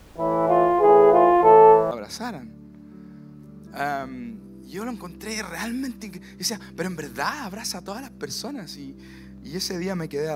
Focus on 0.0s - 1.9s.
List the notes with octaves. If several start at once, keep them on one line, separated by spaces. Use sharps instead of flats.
A2 E3 E4
F4
A2 E3 G#4
F4
A2 E3 A4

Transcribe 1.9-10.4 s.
abrazaran. yo lo encontré realmente, decía, pero en verdad abraza a todas las personas. Y, y ese día me quedé a